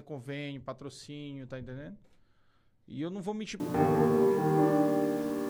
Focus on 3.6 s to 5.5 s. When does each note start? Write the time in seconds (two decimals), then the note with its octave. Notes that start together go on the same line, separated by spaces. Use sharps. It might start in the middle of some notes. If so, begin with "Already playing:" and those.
Already playing: B2 D3 F3
3.74 D#2
3.95 D#2
4.16 G3
4.37 D#3
4.58 D4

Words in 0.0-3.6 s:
convênio, patrocínio, tá entendendo? E eu não vou mentir